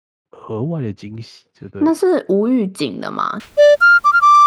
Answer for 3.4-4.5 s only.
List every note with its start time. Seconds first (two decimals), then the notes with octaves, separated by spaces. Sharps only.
3.58 D5
3.81 F6
4.04 D6
4.13 F6
4.22 D6